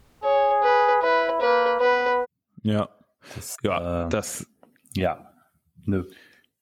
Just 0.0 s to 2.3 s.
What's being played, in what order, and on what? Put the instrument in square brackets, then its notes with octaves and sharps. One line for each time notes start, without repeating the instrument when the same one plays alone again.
[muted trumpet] G#4 [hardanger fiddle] C#5
[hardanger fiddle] B4
[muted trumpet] E4 [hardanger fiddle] B4
[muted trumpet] A#3 [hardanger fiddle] B4
[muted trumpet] B3 [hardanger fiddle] B4